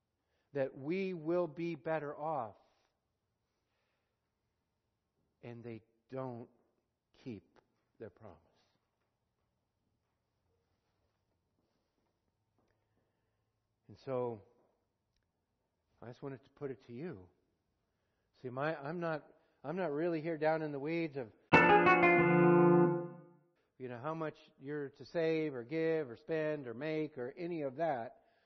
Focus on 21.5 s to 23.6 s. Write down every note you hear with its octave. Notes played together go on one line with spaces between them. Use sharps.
F3 B3 D4 A4
G#4
F#4
F4
D3 F3 B3